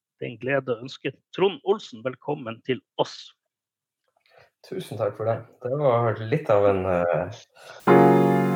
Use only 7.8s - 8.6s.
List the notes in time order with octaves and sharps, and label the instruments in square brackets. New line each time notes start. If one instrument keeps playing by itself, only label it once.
[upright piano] C#3 F#3 A#3 F4 G#4